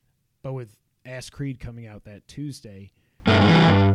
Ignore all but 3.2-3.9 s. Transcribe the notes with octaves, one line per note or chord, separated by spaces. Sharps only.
G2 A3
G#3
E3
G3
G2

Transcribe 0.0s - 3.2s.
But with Ass Creed coming out that Tuesday,